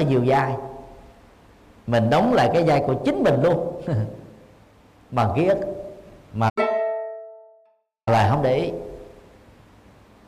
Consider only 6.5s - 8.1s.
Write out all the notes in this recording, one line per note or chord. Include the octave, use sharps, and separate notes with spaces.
A4 D#5 E5 A5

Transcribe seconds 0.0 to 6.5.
nhiều vai mình đóng lại cái vai của chính mình luôn. Bằng ký ức. Mà